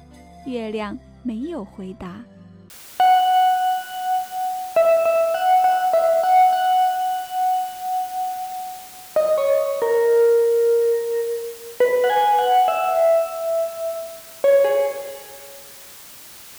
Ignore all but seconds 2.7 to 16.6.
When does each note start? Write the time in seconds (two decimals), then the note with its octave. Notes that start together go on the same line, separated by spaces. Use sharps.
3.00 F#5
4.76 E5
5.06 E5
5.34 F#5
5.64 F#5
5.93 E5
6.24 F#5
6.53 F#5
9.16 D#5
9.38 C#5
9.82 A#4
11.80 B4
12.04 F#5
12.10 G#5
12.39 F#5
12.68 E5
14.44 C#5
14.64 G#4